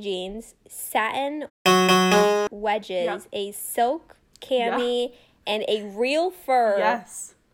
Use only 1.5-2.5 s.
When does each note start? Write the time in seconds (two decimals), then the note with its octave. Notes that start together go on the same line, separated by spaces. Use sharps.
1.66 F#3
1.89 F#3
2.12 G#3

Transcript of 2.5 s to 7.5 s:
wedges, yep. a silk cami, and a real fur yes.